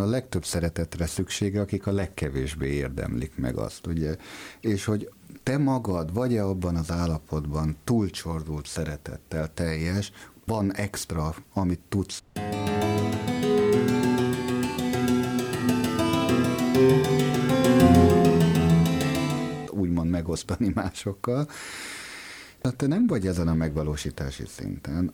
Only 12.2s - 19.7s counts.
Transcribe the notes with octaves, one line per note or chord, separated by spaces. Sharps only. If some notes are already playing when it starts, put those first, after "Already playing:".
G#2
D4
G#2
E4
B3
A2
B3
G#3
A2
B2
D4
B2
B2
D4
B2
D4
B3
B2
B2
E4
B2
A2
A3
A2
E4
C4
B2
E4
B3
C3
D3
B3
D3
B2
C4
B2
F2
G#3
F2
E2
A3
E2
E4
C4
D3
E4
B3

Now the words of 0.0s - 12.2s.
a legtöbb szeretetre szüksége, akik a legkevésbé érdemlik meg azt, ugye? És hogy te magad vagy-e abban az állapotban túlcsordult szeretettel teljes, van extra, amit tudsz